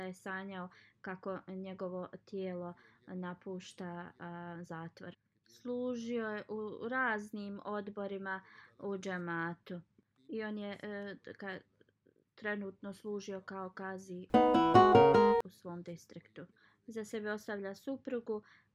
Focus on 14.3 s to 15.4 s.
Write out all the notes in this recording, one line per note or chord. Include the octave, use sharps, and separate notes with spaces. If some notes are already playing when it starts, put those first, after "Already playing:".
B3 D#4
E3 E4
G#3 F#4
C#3 A#4
G#3 A#4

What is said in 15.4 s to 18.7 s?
u svom distriktu. Za sebe ostavlja suprugu,